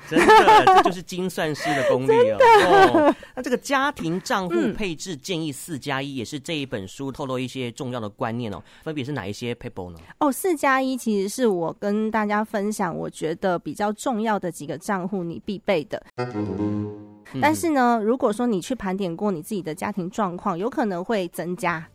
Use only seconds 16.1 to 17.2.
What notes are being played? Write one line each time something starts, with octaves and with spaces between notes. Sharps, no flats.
B2
G#2
F#2
G#2